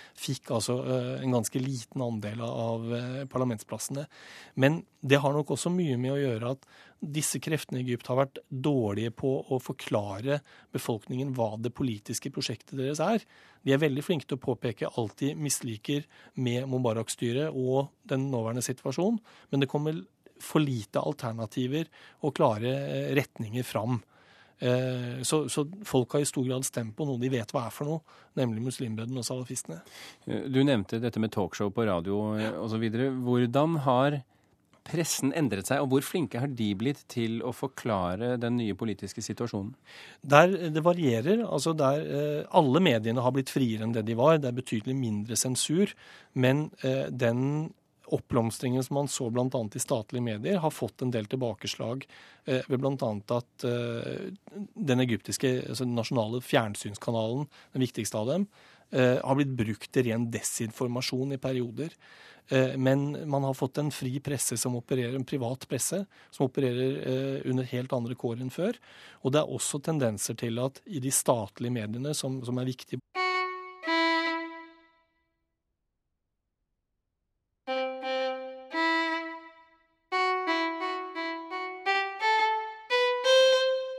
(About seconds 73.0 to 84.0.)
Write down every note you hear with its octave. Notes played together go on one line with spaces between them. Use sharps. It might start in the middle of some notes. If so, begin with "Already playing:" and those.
F#4
E4
C4
C4
E4
F#4
E4
F#4
E4
F#4
G4
A4
B4
C5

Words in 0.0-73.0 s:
fikk altså en ganske liten andel av parlamentsplassene. Men det har nok også mye med å gjøre at disse kreftene i Egypt har vært dårlige på å forklare befolkningen hva det politiske prosjektet deres er. De er veldig flinke til å påpeke alt de misliker med Mubarak-styret og den nåværende situasjonen, men det kommer for lite alternativer og klare eh, retninger fram. Eh, så, så, folk har i stor grad stemt på noe de vet hva er for noe, nemlig muslimbrødrene og salafistene. Eh, du nevnte dette med talkshow på radio osv. Hvordan har pressen endret seg, og hvor flinke har de blitt til å forklare den nye politiske situasjonen? Der Det varierer. altså der Alle mediene har blitt friere enn det de var. Det er betydelig mindre sensur. Men den oppblomstringen som man så bl.a. i statlige medier, har fått en del tilbakeslag eh, ved bl.a. at eh, den egyptiske altså nasjonale fjernsynskanalen, den viktigste av dem, eh, har blitt brukt til ren desinformasjon i perioder. Eh, men man har fått en fri presse som opererer, en privat presse som opererer eh, under helt andre kår enn før. Og det er også tendenser til at i de statlige mediene, som, som er viktige